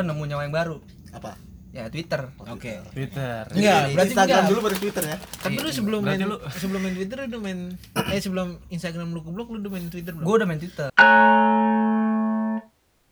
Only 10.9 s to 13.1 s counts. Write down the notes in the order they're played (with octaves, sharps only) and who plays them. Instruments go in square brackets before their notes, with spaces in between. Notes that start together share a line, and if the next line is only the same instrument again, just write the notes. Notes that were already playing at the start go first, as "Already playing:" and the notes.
[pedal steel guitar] A3 C#5 G#5 A#5 F#6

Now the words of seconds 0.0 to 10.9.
nemu nyawa yang baru. Apa? Ya Twitter. oke Twitter Enggak, Jadi berarti Instagram enggak. dulu baru Twitter ya. tapi lu sebelum main lu- sebelum main Twitter lu udah main eh sebelum Instagram lu keblok lu udah main Twitter belum Gua udah main Twitter.